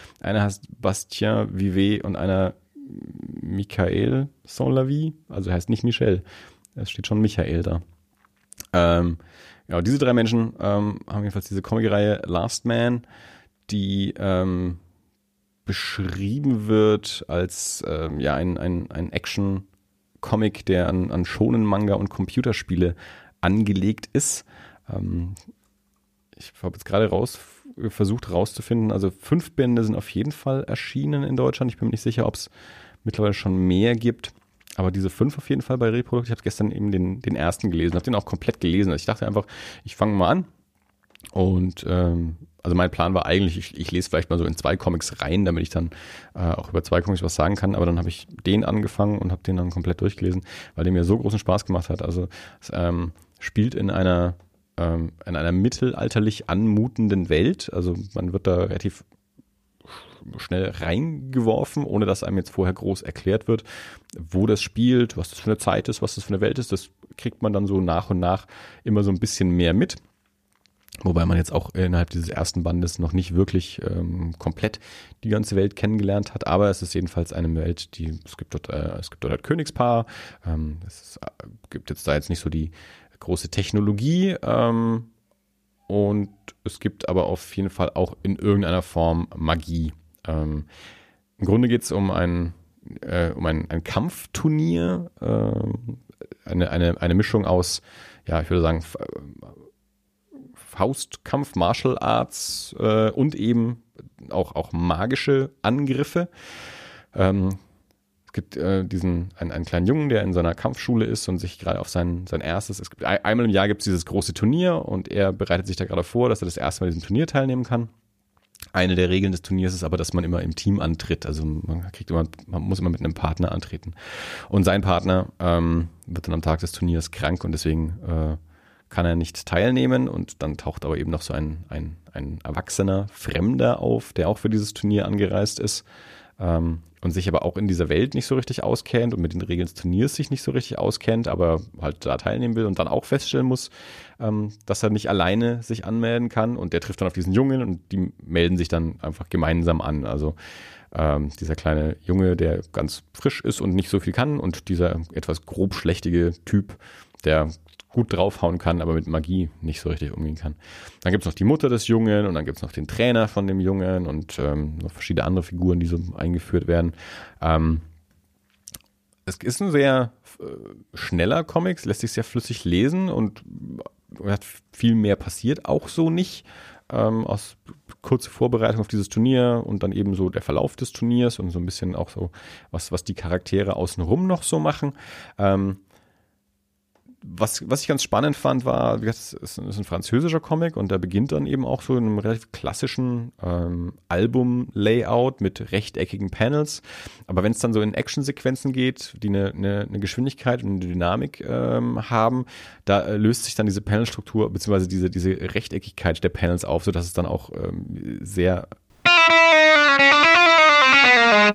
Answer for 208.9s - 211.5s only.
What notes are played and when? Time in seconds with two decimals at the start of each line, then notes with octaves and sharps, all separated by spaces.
209.06 F4
209.17 E4
209.30 E4
209.52 D#4
209.75 D4
209.88 C#4
209.99 C#4
210.11 D4
210.23 E4
210.34 F4
210.46 E4
210.58 D#4
210.69 D4
210.82 C4
210.92 C#4
211.04 B3
211.17 A#3
211.32 G#3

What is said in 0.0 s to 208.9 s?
einer heißt Bastien Vivet und einer Michael Saint-Lavie, also heißt nicht Michel, es steht schon Michael da. Ähm, ja, diese drei Menschen ähm, haben jedenfalls diese Comicreihe Last Man, die ähm, beschrieben wird als ähm, ja ein, ein, ein Action-Comic, der an, an Shonen-Manga und Computerspiele angelegt ist. Ähm, ich habe jetzt gerade raus versucht rauszufinden, also fünf Bände sind auf jeden Fall erschienen in Deutschland. Ich bin mir nicht sicher, ob es mittlerweile schon mehr gibt. Aber diese fünf auf jeden Fall bei Reprodukt. Ich habe gestern eben den, den ersten gelesen, habe den auch komplett gelesen. Also ich dachte einfach, ich fange mal an, und ähm, also mein Plan war eigentlich, ich, ich lese vielleicht mal so in zwei Comics rein, damit ich dann äh, auch über zwei Comics was sagen kann. Aber dann habe ich den angefangen und habe den dann komplett durchgelesen, weil der mir so großen Spaß gemacht hat. Also es ähm, spielt in einer ähm, in einer mittelalterlich anmutenden Welt. Also man wird da relativ schnell reingeworfen, ohne dass einem jetzt vorher groß erklärt wird, wo das spielt, was das für eine Zeit ist, was das für eine Welt ist. Das kriegt man dann so nach und nach immer so ein bisschen mehr mit. Wobei man jetzt auch innerhalb dieses ersten Bandes noch nicht wirklich ähm, komplett die ganze Welt kennengelernt hat, aber es ist jedenfalls eine Welt, die es gibt dort, äh, es gibt dort halt Königspaar, ähm, es ist, äh, gibt jetzt da jetzt nicht so die große Technologie ähm, und es gibt aber auf jeden Fall auch in irgendeiner Form Magie. Ähm, Im Grunde geht es um ein äh, um ein, ein Kampfturnier, äh, eine, eine, eine Mischung aus, ja, ich würde sagen, Faustkampf, Martial Arts äh, und eben auch, auch magische Angriffe. Ähm, es gibt äh, diesen einen, einen kleinen Jungen, der in so einer Kampfschule ist und sich gerade auf sein, sein erstes, es gibt, einmal im Jahr gibt es dieses große Turnier und er bereitet sich da gerade vor, dass er das erste Mal diesem Turnier teilnehmen kann. Eine der Regeln des Turniers ist aber, dass man immer im Team antritt. Also man kriegt immer, man muss immer mit einem Partner antreten. Und sein Partner ähm, wird dann am Tag des Turniers krank und deswegen äh, kann er nicht teilnehmen und dann taucht aber eben noch so ein, ein, ein erwachsener Fremder auf, der auch für dieses Turnier angereist ist ähm, und sich aber auch in dieser Welt nicht so richtig auskennt und mit den Regeln des Turniers sich nicht so richtig auskennt, aber halt da teilnehmen will und dann auch feststellen muss, ähm, dass er nicht alleine sich anmelden kann und der trifft dann auf diesen Jungen und die melden sich dann einfach gemeinsam an. Also ähm, dieser kleine Junge, der ganz frisch ist und nicht so viel kann und dieser etwas grobschlächtige Typ, der gut draufhauen kann, aber mit Magie nicht so richtig umgehen kann. Dann gibt's noch die Mutter des Jungen und dann gibt's noch den Trainer von dem Jungen und ähm, noch verschiedene andere Figuren, die so eingeführt werden. Ähm, es ist ein sehr äh, schneller Comic, lässt sich sehr flüssig lesen und hat viel mehr passiert auch so nicht. Ähm, aus kurze Vorbereitung auf dieses Turnier und dann eben so der Verlauf des Turniers und so ein bisschen auch so, was, was die Charaktere außenrum noch so machen. Ähm, was, was ich ganz spannend fand, war, es ist ein französischer Comic und der beginnt dann eben auch so in einem relativ klassischen ähm, Album-Layout mit rechteckigen Panels. Aber wenn es dann so in Actionsequenzen geht, die eine, eine, eine Geschwindigkeit und eine Dynamik ähm, haben, da äh, löst sich dann diese Panelstruktur beziehungsweise diese, diese Rechteckigkeit der Panels auf, sodass es dann auch ähm, sehr